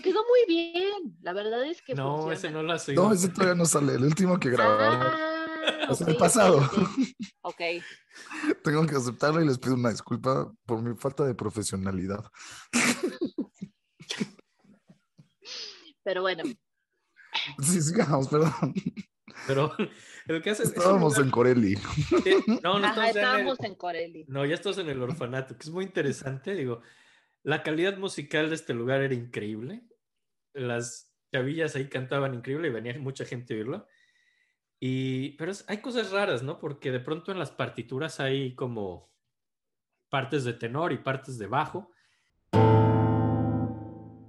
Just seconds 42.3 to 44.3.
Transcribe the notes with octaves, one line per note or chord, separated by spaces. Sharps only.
E2 A2 D#3 C4